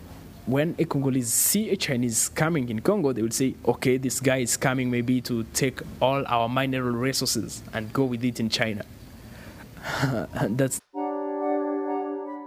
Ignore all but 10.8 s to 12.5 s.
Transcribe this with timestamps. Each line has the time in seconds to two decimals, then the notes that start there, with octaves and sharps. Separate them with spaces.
10.94 D4 G4 C#5 F#5 A#5
11.40 D5 F#5
11.86 F#5 A#5
12.26 B5